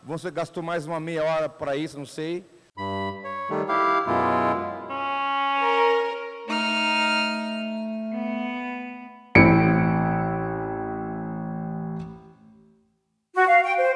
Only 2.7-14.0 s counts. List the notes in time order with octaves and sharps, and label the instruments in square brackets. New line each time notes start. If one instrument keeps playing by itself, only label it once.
[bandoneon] G2 B5
C#5
D#3 G3 A3
E4 G4 F5
F#2 B2 G#3 E4 F4
[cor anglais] C#4
[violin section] A#4
[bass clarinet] A3 [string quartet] D#4 F6
[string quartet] B3
[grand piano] A1 C4 E4 C#7 D7
[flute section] F#4
F5
G5
C5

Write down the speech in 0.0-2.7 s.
Você gastou mais uma meia hora para isso, não sei.